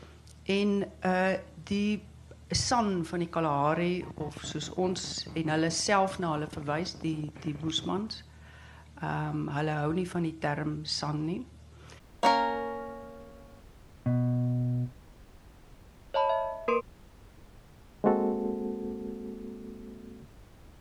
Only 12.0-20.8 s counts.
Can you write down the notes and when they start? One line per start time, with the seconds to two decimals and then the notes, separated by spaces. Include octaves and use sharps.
12.23 A#3 C#4 A#4
14.06 B2
16.14 C#5 D#5 A5 B5
16.29 E5
16.68 A#3 A#4 B4 C6 D7
18.04 G#3 A#3 C4 F#4 A4